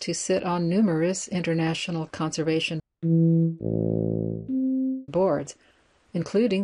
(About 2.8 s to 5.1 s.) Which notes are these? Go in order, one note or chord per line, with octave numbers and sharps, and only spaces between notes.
E3
A1
C4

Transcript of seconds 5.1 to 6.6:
boards, including